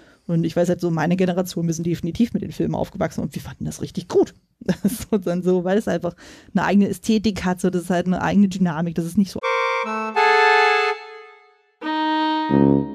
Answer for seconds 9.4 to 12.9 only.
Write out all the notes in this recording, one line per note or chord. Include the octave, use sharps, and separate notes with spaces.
A#4 C5 C#6 D6
A3 E6
G#4 A4 F#5 G#5 A5
D#4
C#2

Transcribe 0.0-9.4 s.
Und ich weiß halt so, meine Generation, wir sind definitiv mit den Filmen aufgewachsen und wir fanden das richtig gut. Ist dann so, weil es einfach eine eigene Ästhetik hat, so das ist halt eine eigene Dynamik, das ist nicht so